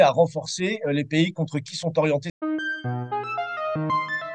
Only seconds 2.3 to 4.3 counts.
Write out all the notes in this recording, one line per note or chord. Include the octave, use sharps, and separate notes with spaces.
D#4
G6
B2
G#4
E6
F5
D#5
D#3
C6
A6
E5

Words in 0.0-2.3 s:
à renforcer euh, les pays contre qui sont orientées